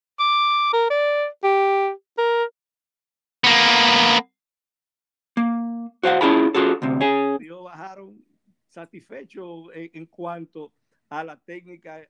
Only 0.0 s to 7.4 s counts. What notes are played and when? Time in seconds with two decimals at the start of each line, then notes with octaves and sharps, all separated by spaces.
0.20 D6
0.73 A#4
0.90 D5
1.44 G4
2.18 A#4
3.44 A#3 B3
5.37 A#3
6.03 F#4 C5 F5 F#5
6.21 C#4 E4 F4 G#4 A5 B5
6.54 C#4 F4 F#4 G#4 A4
6.82 D2 C3
7.01 C#4 G#4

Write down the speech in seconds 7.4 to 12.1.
Dios bajaron satisfechos en, en cuanto a la técnica